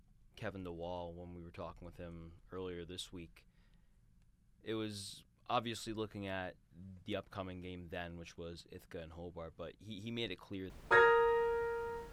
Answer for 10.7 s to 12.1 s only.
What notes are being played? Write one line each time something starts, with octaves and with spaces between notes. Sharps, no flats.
A#4 D#6 F6 G#6 A#6